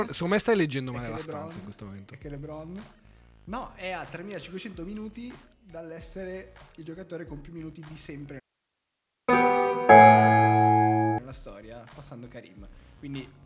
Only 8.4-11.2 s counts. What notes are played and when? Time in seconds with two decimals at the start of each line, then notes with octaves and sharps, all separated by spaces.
9.29 B3 G4
9.89 A2 F#5 G#5 G#6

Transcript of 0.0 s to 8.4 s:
me, secondo me stai leggendo male la LeBron- stanza in questo momento. È che LeBron No, è a 3500 minuti dall'essere il giocatore con più minuti di sempre